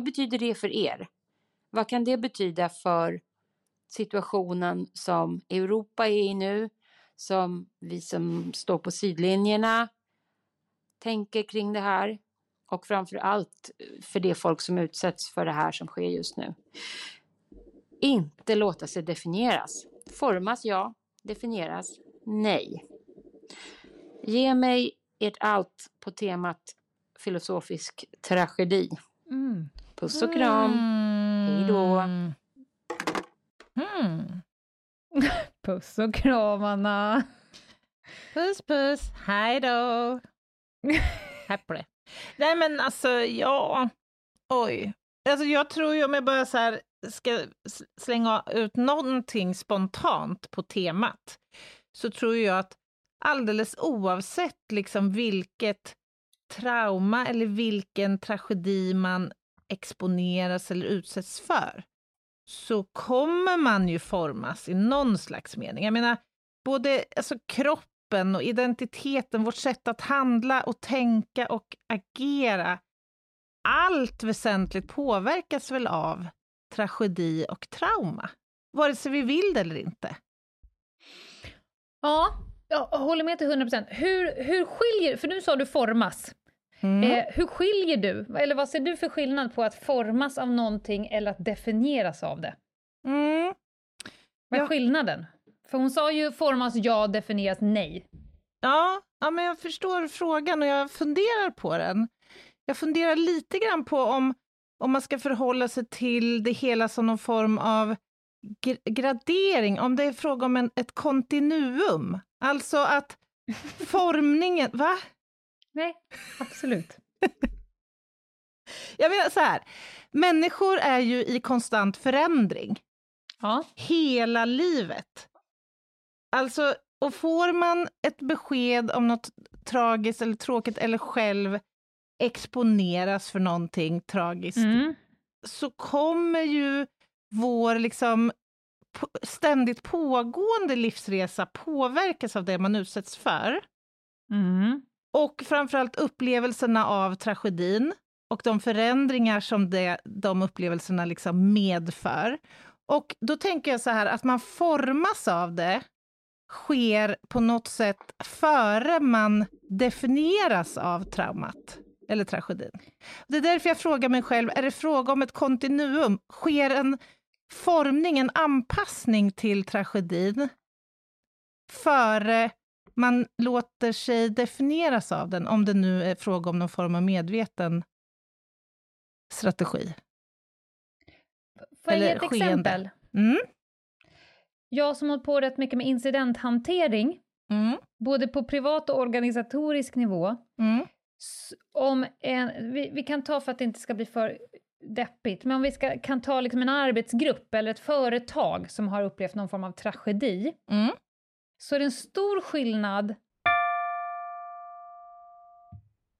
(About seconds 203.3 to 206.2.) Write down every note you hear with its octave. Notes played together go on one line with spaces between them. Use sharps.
F5 D6 A6